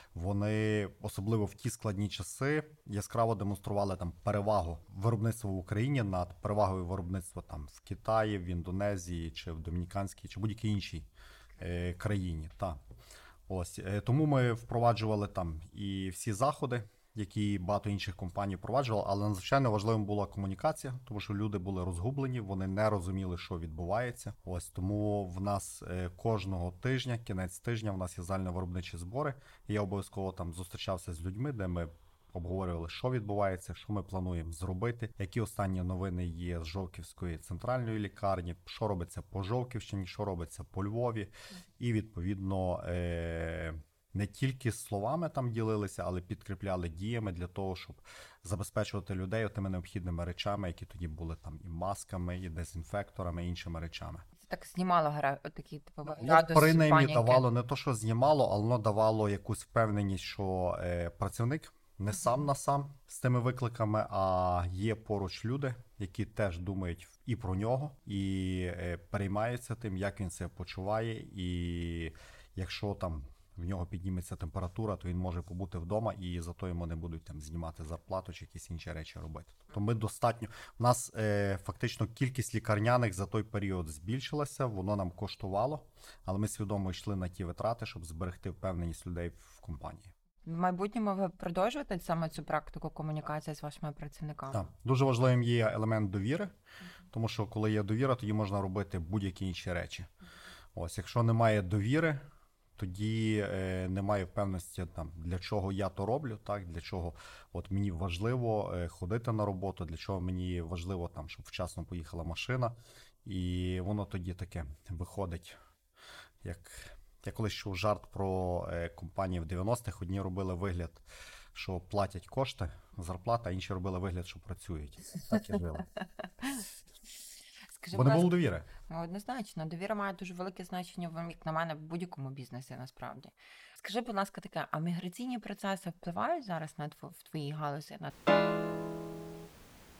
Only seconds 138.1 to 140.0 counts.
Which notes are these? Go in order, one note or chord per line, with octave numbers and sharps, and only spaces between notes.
E3 G#3 D4 F4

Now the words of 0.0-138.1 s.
вони, особливо в ті складні часи, яскраво демонстрували там перевагу виробництва в Україні над перевагою виробництва там в Китаї, в Індонезії чи в Домініканській, чи будь-якій іншій е, країні. Та. Ось е, тому ми впроваджували там і всі заходи, які багато інших компаній впроваджували, але надзвичайно важливим була комунікація, тому що люди були розгублені, вони не розуміли, що відбувається. Ось тому в нас е, кожного тижня, кінець тижня, в нас є загальновиробничі збори. І я обов'язково там зустрічався з людьми, де ми. Обговорювали, що відбувається, що ми плануємо зробити, які останні новини є з Жовківської центральної лікарні, що робиться по Жовківщині, що робиться по Львові, і відповідно е- не тільки словами там ділилися, але підкріпляли діями для того, щоб забезпечувати людей тими необхідними речами, які тоді були там і масками, і дезінфекторами, і іншими речами. Це так знімало гра такі типу Ну, принаймні паніки. давало не то, що знімало, але воно давало якусь впевненість, що е, працівник не сам на сам з тими викликами, а є поруч люди, які теж думають і про нього, і е, переймаються тим, як він себе почуває, і якщо там. В нього підніметься температура, то він може побути вдома, і зато йому не будуть там знімати зарплату чи якісь інші речі робити. Тобто ми достатньо. У нас е, фактично кількість лікарняних за той період збільшилася, воно нам коштувало, але ми свідомо йшли на ті витрати, щоб зберегти впевненість людей в компанії. В майбутньому ви продовжуєте саме цю практику комунікації з вашими працівниками? Так. Дуже важливим є елемент довіри, тому що коли є довіра, тоді можна робити будь-які інші речі. Ось, якщо немає довіри, тоді е, немає впевненості там для чого я то роблю, так для чого от мені важливо е, ходити на роботу, для чого мені важливо там, щоб вчасно поїхала машина, і воно тоді таке виходить, як я колись чув жарт про е, компанії в 90-х. Одні робили вигляд, що платять кошти, зарплата, а інші робили вигляд, що працюють. Так і жили. Скажи, Бо не було довіри. ну, однозначно, довіра має дуже велике значення, як на мене, в будь-якому бізнесі насправді. Скажи, будь ласка, таке, а міграційні процеси впливають зараз на тв- в твоїй галузі, на